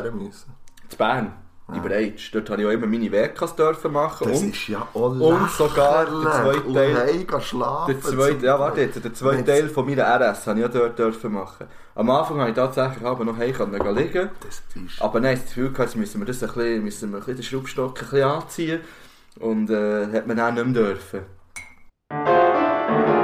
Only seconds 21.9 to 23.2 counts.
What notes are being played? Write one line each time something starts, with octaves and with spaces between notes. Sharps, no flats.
D3
F4 F#4 G#4 C5 E5 F5
D4 E4 F#4 E5
D3 D#3 F#3 A3 A#3
D3 E3 F4 G#4 A#4 D5